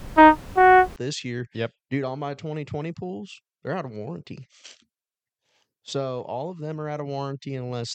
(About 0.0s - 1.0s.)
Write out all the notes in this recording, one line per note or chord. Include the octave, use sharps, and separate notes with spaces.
D#4
F#4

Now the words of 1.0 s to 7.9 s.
this year. Yep. dude, all my 2020 pools, they're out of warranty. So all of them are out of warranty unless